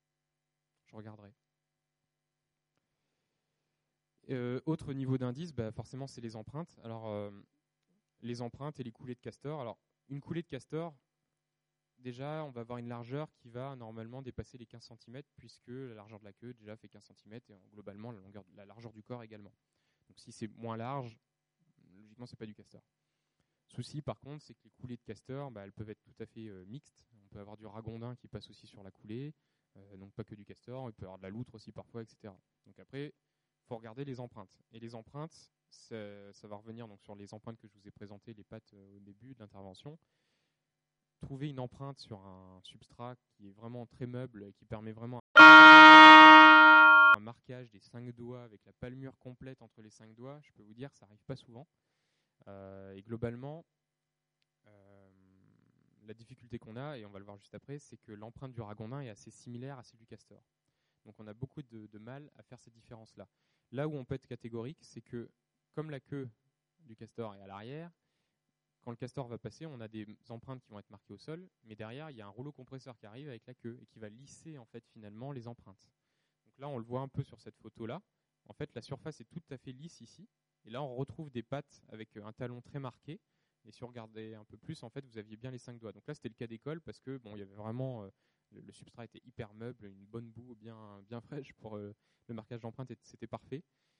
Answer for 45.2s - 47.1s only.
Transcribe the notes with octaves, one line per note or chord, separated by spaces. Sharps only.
D#4 C#6 F6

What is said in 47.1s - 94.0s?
un marquage des cinq doigts avec la palmure complète entre les cinq doigts, je peux vous dire ça n'arrive pas souvent. Et globalement, la difficulté qu'on a, et on va le voir juste après, c'est que l'empreinte du ragondin est assez similaire à celle du castor. Donc on a beaucoup de mal à faire ces différences-là. Là où on peut être catégorique, c'est que comme la queue du castor est à l'arrière. Quand le castor va passer, on a des empreintes qui vont être marquées au sol, mais derrière, il y a un rouleau compresseur qui arrive avec la queue et qui va lisser en fait finalement les empreintes. Donc là, on le voit un peu sur cette photo-là. En fait, la surface est tout à fait lisse ici. Et là, on retrouve des pattes avec un talon très marqué. Et si on regardait un peu plus, en fait, vous aviez bien les cinq doigts. Donc là, c'était le cas d'école parce que bon, il y avait vraiment euh, le, substrat était hyper meuble, une bonne boue bien bien fraîche pour euh, le marquage d'empreintes, c'était parfait.